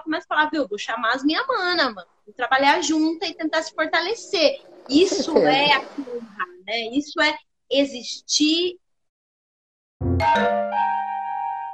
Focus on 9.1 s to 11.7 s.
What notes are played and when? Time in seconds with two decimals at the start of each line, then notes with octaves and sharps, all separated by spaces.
10.01 F2 B2
10.20 E5 G#5 A#5 G6
10.35 G#3 B4 D5 F5
10.72 G5 G#5 A#5